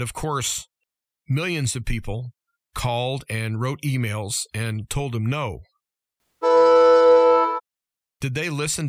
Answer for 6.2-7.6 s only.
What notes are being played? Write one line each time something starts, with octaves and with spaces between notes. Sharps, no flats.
E4 A4 B4